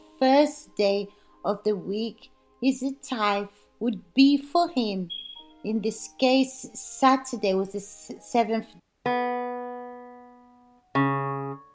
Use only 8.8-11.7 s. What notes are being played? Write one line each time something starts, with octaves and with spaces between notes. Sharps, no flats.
B3
C#3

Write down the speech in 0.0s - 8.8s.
first day of the week is a tithe would be for him. In this case, Saturday was the seventh